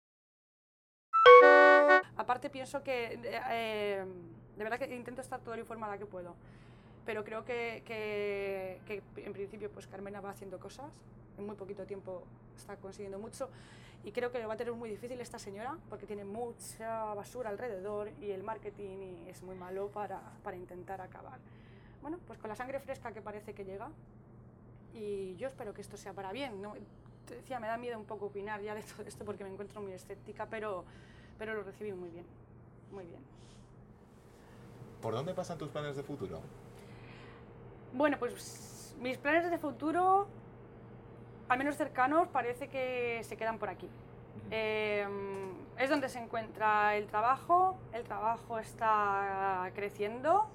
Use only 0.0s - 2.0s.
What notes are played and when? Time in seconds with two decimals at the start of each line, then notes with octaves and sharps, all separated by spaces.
1.14 E6
1.26 B4 C#6
1.42 D4 F#4
1.88 F#4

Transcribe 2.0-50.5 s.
Aparte pienso que, eh, de verdad que intento estar todo lo informada que puedo, pero creo que, que, en principio pues Carmena va haciendo cosas, en muy poquito tiempo está consiguiendo mucho y creo que lo va a tener muy difícil esta señora porque tiene mucha basura alrededor y el marketing es muy malo para, para intentar acabar. Bueno, pues con la sangre fresca que parece que llega y yo espero que esto sea para bien. ¿no? Te decía, me da miedo un poco opinar ya de todo esto porque me encuentro muy escéptica, pero pero lo recibí muy bien, muy bien. ¿Por dónde pasan tus planes de futuro? Bueno, pues mis planes de futuro, al menos cercanos, parece que se quedan por aquí. Em, es donde se encuentra el trabajo, el trabajo está creciendo,